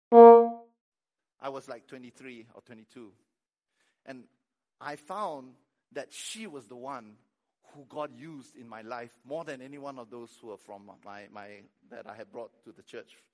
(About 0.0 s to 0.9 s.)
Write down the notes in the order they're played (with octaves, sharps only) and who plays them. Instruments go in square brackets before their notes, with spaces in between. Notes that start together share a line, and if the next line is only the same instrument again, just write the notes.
[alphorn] A#3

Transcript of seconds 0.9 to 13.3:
I was like 23 or 22. And I found that she was the one who God used in my life more than any one of those who are from my, my that I had brought to the church